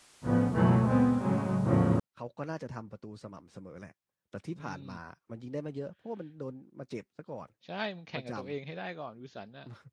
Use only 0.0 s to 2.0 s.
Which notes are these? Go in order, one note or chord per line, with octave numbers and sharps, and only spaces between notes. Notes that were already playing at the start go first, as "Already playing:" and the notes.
A1 C#3 F3 B3
C#2 F#2 B2 E3 F#3 A3
A#2 G#3 B3 C4
A2 C#3 F#3 G#3
A#1 E2 A2 C#3 F3 F#3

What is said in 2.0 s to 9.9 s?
เขาก็น่าจะทำประตูสม่ำเสมอแหละแต่ที่ผ่านอืมมามันยิงได้ไม่เยอะ เพราะว่ามันโดนมาเจ็บซะก่อน ใช่มึงแข่งกับประจำตัวเองให้ได้ก่อนวิลสันน่ะ